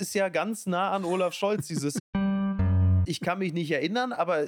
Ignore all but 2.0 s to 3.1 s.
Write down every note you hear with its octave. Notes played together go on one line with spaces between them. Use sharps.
G3
F#2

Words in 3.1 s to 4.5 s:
Ich kann mich nicht erinnern, aber